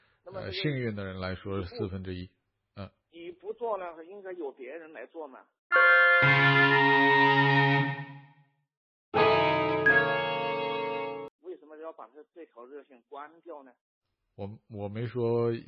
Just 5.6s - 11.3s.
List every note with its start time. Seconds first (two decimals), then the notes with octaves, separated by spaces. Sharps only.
5.72 F4 C5 C#6 F6
6.23 C#3 C7
6.71 A#5
9.14 F#2 C3 D#3 D#4 E4 A4 G#5 D#6
9.86 A#3 C#4 C#5 F5 G#6